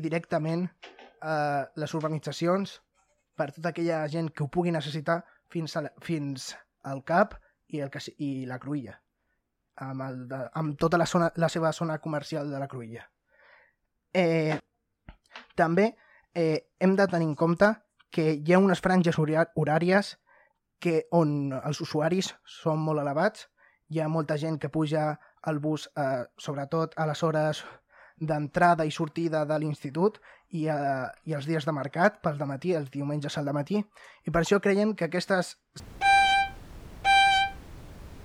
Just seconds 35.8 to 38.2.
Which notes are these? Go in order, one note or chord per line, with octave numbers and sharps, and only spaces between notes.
G5
G5